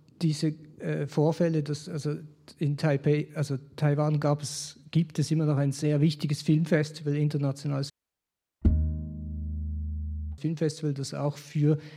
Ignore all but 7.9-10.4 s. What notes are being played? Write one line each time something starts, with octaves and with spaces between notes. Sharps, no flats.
D#2 G#3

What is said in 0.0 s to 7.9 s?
diese äh, Vorfälle, dass also in Taipei, also Taiwan gab es, gibt es immer noch ein sehr wichtiges Filmfestival, internationales